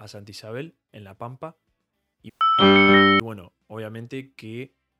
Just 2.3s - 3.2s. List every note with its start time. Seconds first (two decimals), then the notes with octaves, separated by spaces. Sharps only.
2.41 E6
2.59 G2 G3 G7
2.76 C#7
2.94 A#6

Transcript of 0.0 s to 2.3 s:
Santa Isabel, en La Pampa, y